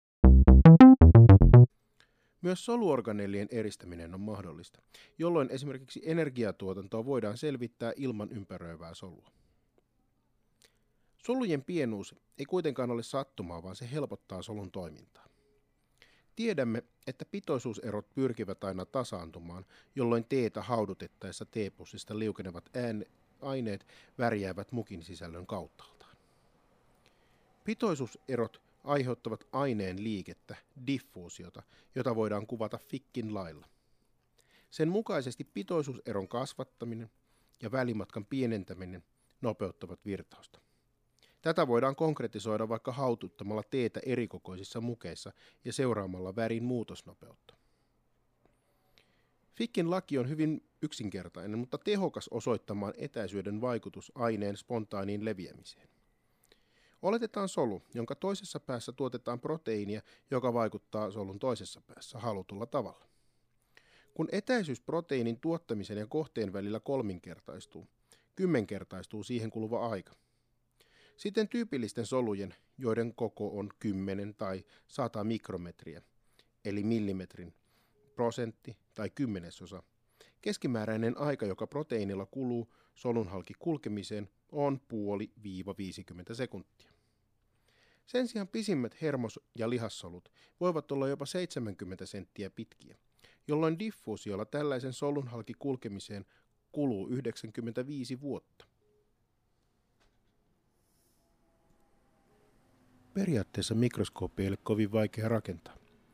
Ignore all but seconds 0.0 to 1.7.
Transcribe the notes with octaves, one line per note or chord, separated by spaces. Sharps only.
C2
C2
E3
C4
E2
A#2
G2
F1
B2